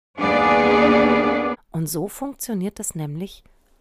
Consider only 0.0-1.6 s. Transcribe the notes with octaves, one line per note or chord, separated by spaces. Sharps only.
D#2 A#3 B3 D4 G#4 D5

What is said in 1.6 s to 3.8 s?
Und so funktioniert das nämlich